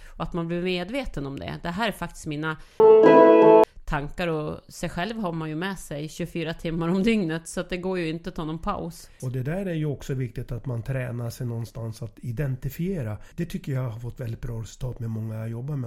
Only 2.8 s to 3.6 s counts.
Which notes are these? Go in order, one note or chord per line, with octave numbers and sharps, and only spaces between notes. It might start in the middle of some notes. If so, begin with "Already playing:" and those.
Already playing: A3
E4 B4 E5
A3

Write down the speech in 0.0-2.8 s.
Och att man blir medveten om det. Det här är faktiskt mina